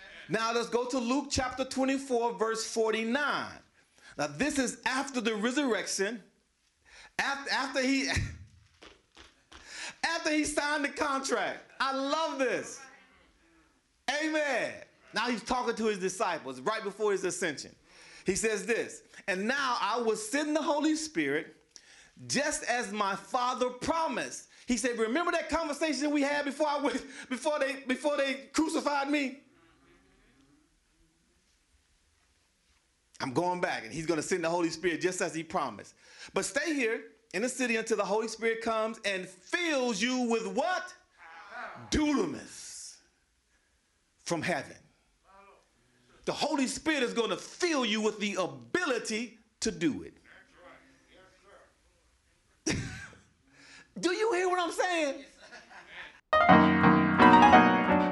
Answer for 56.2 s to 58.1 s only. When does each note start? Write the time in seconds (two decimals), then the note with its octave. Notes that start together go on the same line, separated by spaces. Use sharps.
56.33 D#5
56.41 F5
56.49 F#2 D#3 A#3 D#5 F#5
56.83 F#2 D#3 A#3
57.18 B2 F#3 A#3 D#4 B5
57.33 A#5
57.42 G#5
57.53 B2 F#3 A#3 D#4 D#5 F#5
57.88 F#3 D4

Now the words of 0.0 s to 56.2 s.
Now let's go to Luke chapter 24, verse 49. Now this is after the resurrection. After, after he after he signed the contract. I love this. Amen. Now he's talking to his disciples right before his ascension. He says this, and now I will send the Holy Spirit just as my father promised. He said, remember that conversation we had before I went, before they before they crucified me? I'm going back, and he's going to send the Holy Spirit just as he promised. But stay here in the city until the Holy Spirit comes and fills you with what? Dunamis from heaven. The Holy Spirit is going to fill you with the ability to do it. do you hear what I'm saying?